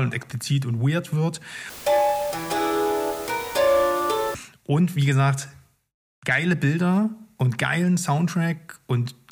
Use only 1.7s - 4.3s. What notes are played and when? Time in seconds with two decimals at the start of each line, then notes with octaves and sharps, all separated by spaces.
1.86 D5 G#5 A5
2.33 E3
2.50 D4 E4 G#4 B4
3.28 B3 A#4
3.55 D4 F4 C#5 D5
4.10 A4